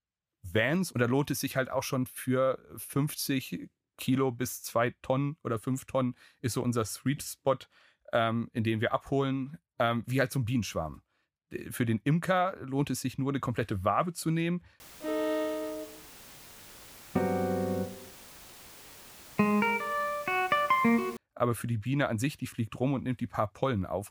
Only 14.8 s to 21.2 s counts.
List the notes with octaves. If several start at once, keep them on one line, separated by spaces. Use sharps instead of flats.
D#4 A4
G2 F#3 G3 B3 C4 F#4
G#3
A#4
D5
F#4
D5
C6
A#3
F#4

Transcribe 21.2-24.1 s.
aber für die Biene an sich, die fliegt rum und nimmt die paar Pollen auf